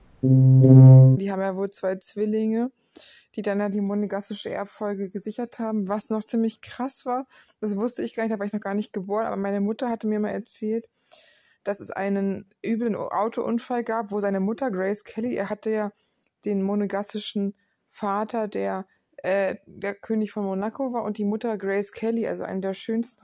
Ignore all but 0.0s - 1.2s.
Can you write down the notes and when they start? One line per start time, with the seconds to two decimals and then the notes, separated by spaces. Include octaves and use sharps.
0.24 C3
0.63 C3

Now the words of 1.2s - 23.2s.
Die haben ja wohl zwei Zwillinge, die dann ja die monegassische Erbfolge gesichert haben, was noch ziemlich krass war. Das wusste ich gar nicht, da war ich noch gar nicht geboren, aber meine Mutter hatte mir mal erzählt, dass es einen üblen Autounfall gab, wo seine Mutter, Grace Kelly, er hatte ja den monegassischen Vater, der äh, der König von Monaco war und die Mutter Grace Kelly, also eine der schönsten